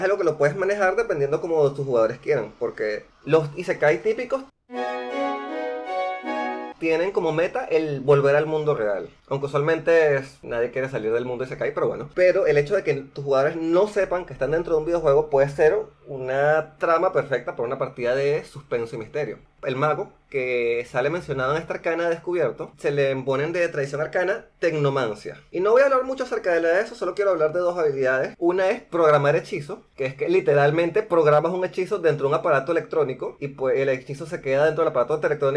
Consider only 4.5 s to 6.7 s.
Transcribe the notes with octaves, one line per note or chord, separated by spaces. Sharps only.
B3 F#4 D#5 G#5
C#4 G#4 C#5 F#5
D#4 B4 F#5
F#4 C#5 F#5
B3 D#4 F#4 C#5 G#5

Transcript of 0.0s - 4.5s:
es algo que lo puedes manejar dependiendo como tus jugadores quieran, porque los Isekai típicos